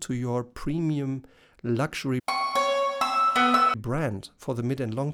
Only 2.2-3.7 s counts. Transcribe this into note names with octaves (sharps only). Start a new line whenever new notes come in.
C#6
C#5
E6
B3
E6